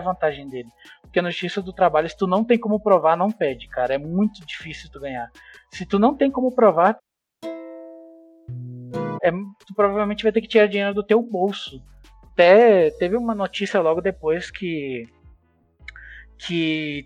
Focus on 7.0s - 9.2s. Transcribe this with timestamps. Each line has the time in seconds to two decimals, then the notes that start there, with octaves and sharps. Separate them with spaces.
7.43 E4 C5 A#5
8.48 B2
8.94 D#3 G#3 A#3 F4 B4 F5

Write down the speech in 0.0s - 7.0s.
vantagem dele. Porque na justiça do trabalho, se tu não tem como provar, não pede, cara. É muito difícil tu ganhar. Se tu não tem como provar,